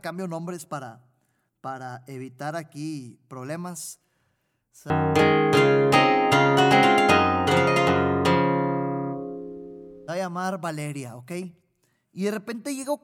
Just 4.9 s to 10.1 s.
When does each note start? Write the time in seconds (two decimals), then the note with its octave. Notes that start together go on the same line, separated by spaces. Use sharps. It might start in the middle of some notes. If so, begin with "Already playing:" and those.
Already playing: F#2 D#3
5.15 D#3 G#3
5.53 C#3 F4 F5
5.92 G#3 C4 D#4 D#5
6.32 C#3 F4 F5
6.57 F#4 F#5
6.71 G#3 C4
6.83 F4 F5
6.98 F5
7.09 F#2 D#4 D#5
7.47 C#3 F3 F#5
7.57 F5
7.67 D#5
7.76 F4 F5
7.87 F#2
8.25 C#3 F3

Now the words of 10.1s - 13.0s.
va a llamar Valeria, ¿ok? Y de repente llego